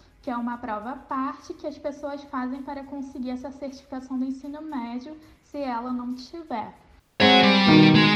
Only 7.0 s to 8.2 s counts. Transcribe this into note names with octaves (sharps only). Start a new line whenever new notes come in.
G#3 C4 C#5 F#5
G3
B2 D#3
G#3